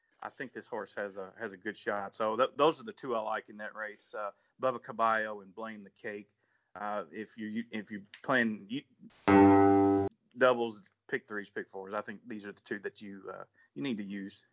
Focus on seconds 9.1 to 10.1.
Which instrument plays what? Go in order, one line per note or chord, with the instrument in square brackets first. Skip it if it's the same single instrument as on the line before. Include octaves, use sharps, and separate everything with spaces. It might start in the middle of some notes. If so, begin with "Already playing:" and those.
[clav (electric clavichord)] G2